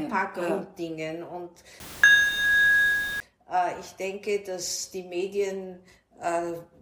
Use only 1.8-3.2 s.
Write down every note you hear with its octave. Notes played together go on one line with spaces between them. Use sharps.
G#6